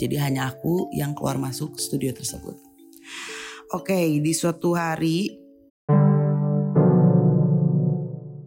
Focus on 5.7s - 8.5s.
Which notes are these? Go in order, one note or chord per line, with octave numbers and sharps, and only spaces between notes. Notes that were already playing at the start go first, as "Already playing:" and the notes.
D3 G3
B2 D3 D#3 F3 F#3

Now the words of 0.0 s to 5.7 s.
Jadi hanya aku yang keluar masuk studio tersebut. Oke, di suatu hari